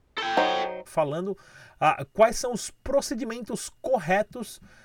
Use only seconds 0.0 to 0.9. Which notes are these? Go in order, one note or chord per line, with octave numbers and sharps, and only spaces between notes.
A4 G5
F#3 D#4 C5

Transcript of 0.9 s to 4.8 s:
falando uh, quais são os procedimentos corretos